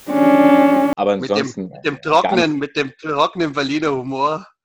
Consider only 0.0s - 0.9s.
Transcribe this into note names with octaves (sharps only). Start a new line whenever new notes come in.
C#4 D4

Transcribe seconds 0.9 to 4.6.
Aber Mit dem, ansonsten mit dem trockenen, mit dem trockenen Berliner Humor.